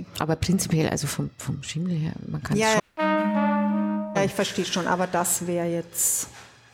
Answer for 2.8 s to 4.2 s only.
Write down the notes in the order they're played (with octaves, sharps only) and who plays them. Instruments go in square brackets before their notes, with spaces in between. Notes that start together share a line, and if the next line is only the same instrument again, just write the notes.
[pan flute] G3 [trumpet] D#4
[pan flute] G#3
[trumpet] D4
D#4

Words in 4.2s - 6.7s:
ja, ich verstehe schon, aber das wäre jetzt.